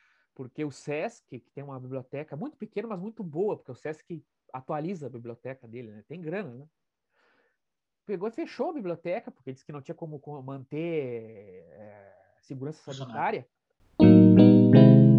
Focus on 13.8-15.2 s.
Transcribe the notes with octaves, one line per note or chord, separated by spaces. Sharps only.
A2 F#3 A#3 D#4
A#2 G3 B3 D#4
C3 D#3 G#3 C4 E4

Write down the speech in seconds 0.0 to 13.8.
Porque o SESC, que tem uma biblioteca muito pequena, mas muito boa, porque o SESC atualiza a biblioteca dele, né? Tem grana, né? Pegou e fechou a biblioteca, porque disse que não tinha como manter é, segurança sanitária,